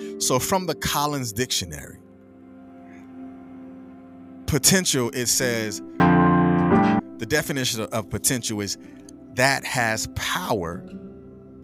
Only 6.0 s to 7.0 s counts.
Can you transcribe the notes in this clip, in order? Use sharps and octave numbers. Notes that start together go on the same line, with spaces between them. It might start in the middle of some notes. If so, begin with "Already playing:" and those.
Already playing: F2 D3 F3 C4
A2 G3 D4 G4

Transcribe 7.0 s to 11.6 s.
the definition of potential is that has power